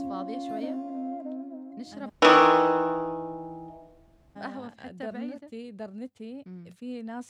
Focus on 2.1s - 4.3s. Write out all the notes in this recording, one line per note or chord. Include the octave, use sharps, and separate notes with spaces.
D#3 E3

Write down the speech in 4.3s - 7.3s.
أنا قهوة في بعيدة؟ درنتي درنتي. في ناس